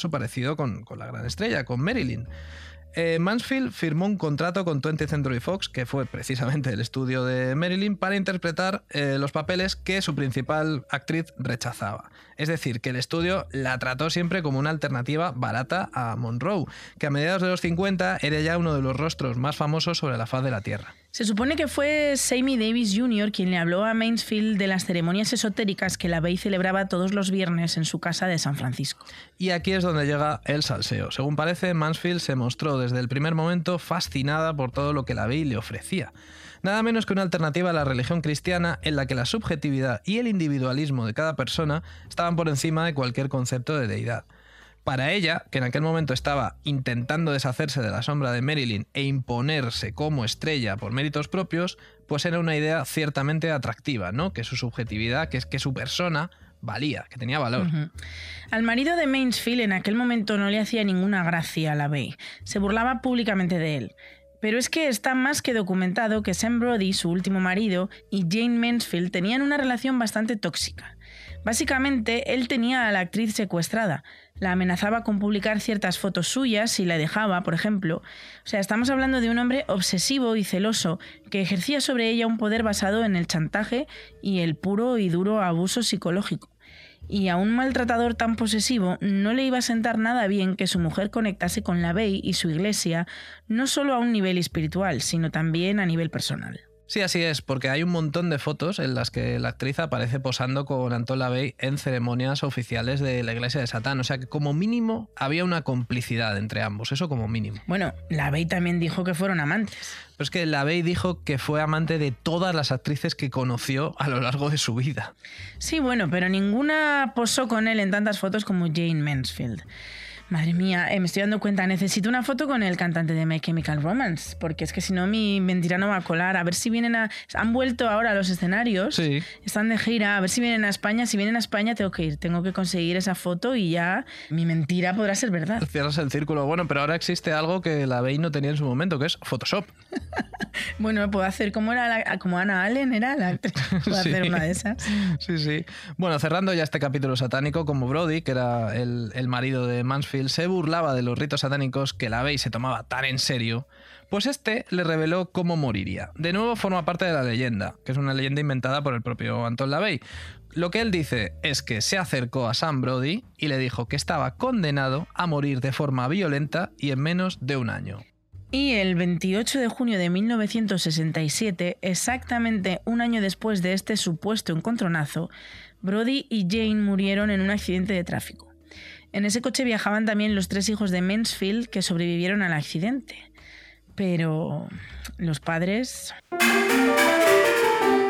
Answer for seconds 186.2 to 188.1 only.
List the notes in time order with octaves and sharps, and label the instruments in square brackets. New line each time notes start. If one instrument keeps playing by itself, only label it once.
[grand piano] F4
[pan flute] A#3
[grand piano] G4
[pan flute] C4 [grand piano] A#4
[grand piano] D5
[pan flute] E4
[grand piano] E5
[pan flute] A4
[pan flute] G4 [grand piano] D5
[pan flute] F4 [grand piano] A#4
[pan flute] F4
[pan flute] E4 [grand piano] A4
[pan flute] C4 [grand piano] G4